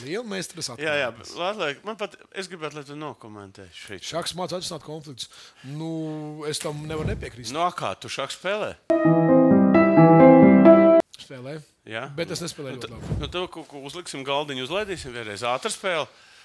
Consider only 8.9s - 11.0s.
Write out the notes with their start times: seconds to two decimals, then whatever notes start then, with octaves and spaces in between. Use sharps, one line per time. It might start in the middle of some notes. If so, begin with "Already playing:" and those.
Already playing: E4 D#5
9.05 E3
9.28 C4
9.50 G3
9.74 E4 E5
9.97 E3
10.20 C4
10.42 G3
10.65 E4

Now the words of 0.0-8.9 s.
Liela meistars Jā, jā, atliek, man pat, es gribētu, lai tu nokomentē šeit. Šāds mācās atrisināt konfliktus. Nu, es tam nevaru nepiekrist. No kā tu šāk spēlē?